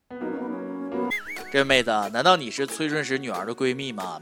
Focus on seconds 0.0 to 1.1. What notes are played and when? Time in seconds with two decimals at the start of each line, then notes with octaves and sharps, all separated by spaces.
0.11 B3
0.21 F#3 A#3 D#4
0.31 C#4
0.40 B3
0.50 C#4
0.92 F#3 A#3 B3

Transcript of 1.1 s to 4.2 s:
这妹子，难道你是崔顺实女儿的闺蜜吗？